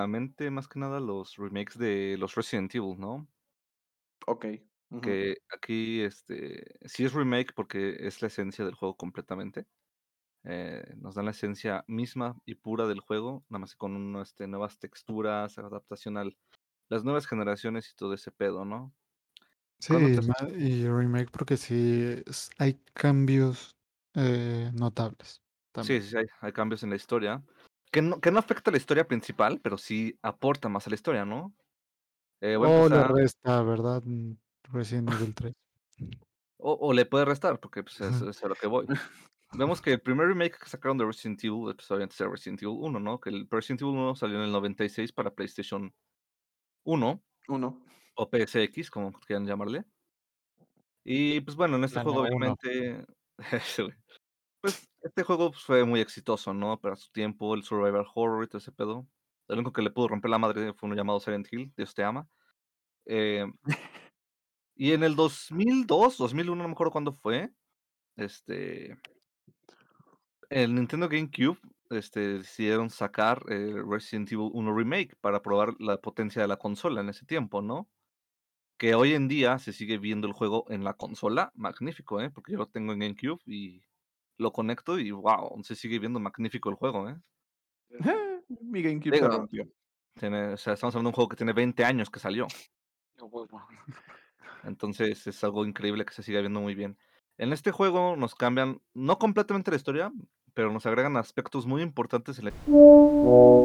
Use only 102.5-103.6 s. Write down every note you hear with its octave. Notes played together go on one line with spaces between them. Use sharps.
D4
B2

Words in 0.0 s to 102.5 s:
la mente más que nada los remakes de los Resident Evil, ¿no? Ok. Que aquí, este, sí es remake porque es la esencia del juego completamente. Eh, nos dan la esencia misma y pura del juego, nada más que con un, este, nuevas texturas, adaptación a las nuevas generaciones y todo ese pedo, ¿no? Sí, ¿Cuándo te- ma- y remake porque sí hay cambios eh, notables. Sí, también. sí, sí, hay, hay cambios en la historia. Que no, que no afecta a la historia principal, pero sí aporta más a la historia, ¿no? Eh, O le empezar- resta, ¿verdad? Resident Evil 3. o, o le puede restar, porque pues, es, es a lo que voy. Vemos que el primer remake que sacaron de Resident Evil, pues obviamente era Resident Evil 1, ¿no? Que el Resident Evil 1 salió en el 96 para PlayStation 1 Uno. o PSX, como quieran llamarle. Y pues bueno, en este La juego obviamente... Pues este juego pues, fue muy exitoso, ¿no? Para su tiempo, el Survivor Horror y todo ese pedo. El único que le pudo romper la madre fue uno llamado Silent Hill, Dios te ama. Eh, y en el 2002, 2001, no me acuerdo cuándo fue, este... El Nintendo GameCube este, decidieron sacar eh, Resident Evil 1 Remake para probar la potencia de la consola en ese tiempo, ¿no? Que hoy en día se sigue viendo el juego en la consola, magnífico, ¿eh? Porque yo lo tengo en GameCube y lo conecto y wow, se sigue viendo magnífico el juego, ¿eh? Mi GameCube Digo, se rompió. Tiene, o sea, estamos hablando de un juego que tiene 20 años que salió. Entonces es algo increíble que se siga viendo muy bien. En este juego nos cambian, no completamente la historia, pero nos agregan aspectos muy importantes en la